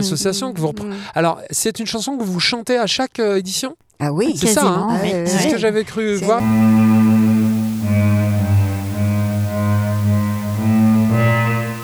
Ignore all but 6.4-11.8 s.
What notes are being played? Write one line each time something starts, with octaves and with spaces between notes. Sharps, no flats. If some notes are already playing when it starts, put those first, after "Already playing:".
Already playing: A2
G#2
G2
G#2
G#2
G#2
A2
A#2